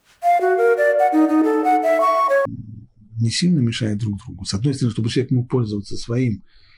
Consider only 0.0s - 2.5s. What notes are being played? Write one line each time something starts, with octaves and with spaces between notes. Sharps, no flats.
F5
F#4
A#4
D5
F#5
D#4
D#4
A4
F#5
E5
C#6
C#5